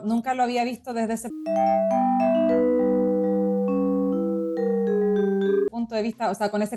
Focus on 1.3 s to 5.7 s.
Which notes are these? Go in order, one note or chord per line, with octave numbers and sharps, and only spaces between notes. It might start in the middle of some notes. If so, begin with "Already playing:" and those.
Already playing: D#4
G3 E5
G5
E5
B3 G5
E5
D#4
B4
G3
G3
C#4
E4
G3 A#4
G#4
G3
G4
G4
C#4 G#4